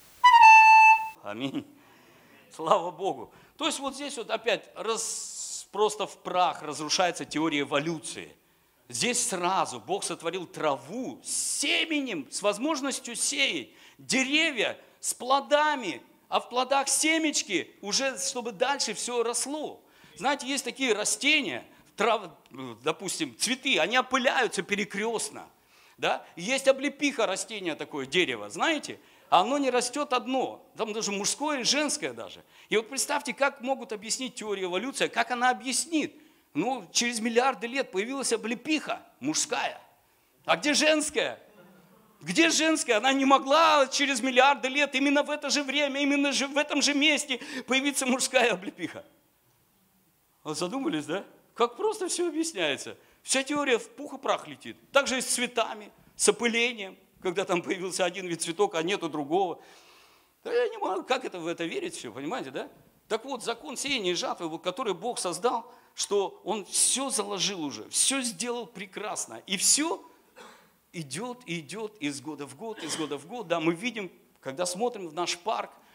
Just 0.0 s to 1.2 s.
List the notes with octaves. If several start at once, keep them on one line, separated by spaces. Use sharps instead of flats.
B5
A#5
A5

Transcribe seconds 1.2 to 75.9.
Аминь. Слава Богу. То есть вот здесь вот опять раз, просто в прах разрушается теория эволюции– Здесь сразу Бог сотворил траву с семенем, с возможностью сеять, деревья с плодами, а в плодах семечки, уже чтобы дальше все росло. Знаете, есть такие растения, трав, допустим, цветы, они опыляются перекрестно. Да? Есть облепиха растение такое, дерево, знаете? Оно не растет одно, там даже мужское и женское даже. И вот представьте, как могут объяснить теорию эволюции, как она объяснит– ну, через миллиарды лет появилась облепиха мужская. А где женская? Где женская? Она не могла через миллиарды лет, именно в это же время, именно же в этом же месте появиться мужская облепиха. Вот задумались, да? Как просто все объясняется. Вся теория в пух и прах летит. Так же и с цветами, с опылением, когда там появился один вид цветок, а нету другого. Да я не могу, как это в это верить все, понимаете, да? Так вот, закон сеяния и жатвы, который Бог создал, что Он все заложил уже, все сделал прекрасно. И все идет и идет из года в год, из года в год. Да, мы видим, когда смотрим в наш парк,